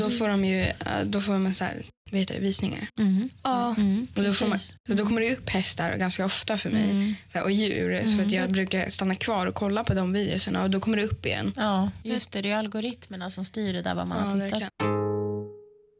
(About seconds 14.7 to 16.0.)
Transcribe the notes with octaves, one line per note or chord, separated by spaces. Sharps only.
G#2 G#3 A4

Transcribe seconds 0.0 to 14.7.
då får de ju, eh, då får man så här, heter det, visningar. Mm. Ja. Mm, Och då, får man, då kommer det upp hästar ganska ofta för mig. Mm. Här, och djur. Så att jag brukar stanna kvar och kolla på de videorna och då kommer det upp igen. Ja, just det. Det är algoritmerna som styr det där vad man Ja, har tittat verkligen.